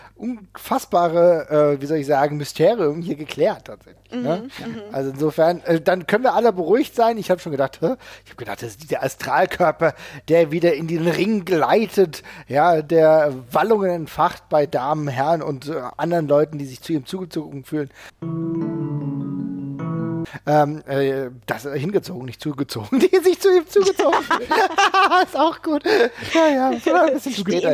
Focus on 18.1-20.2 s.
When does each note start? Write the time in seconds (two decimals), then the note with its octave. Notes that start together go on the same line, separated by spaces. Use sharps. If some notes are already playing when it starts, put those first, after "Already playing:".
18.22 C#3 E3 E4
18.42 F#3
18.55 E4
18.61 D3 A3 D4
18.82 C#3
19.01 C#3 C#4
19.21 F#3
19.40 A3
19.59 C#3
19.79 B2 E3 E4
19.99 A3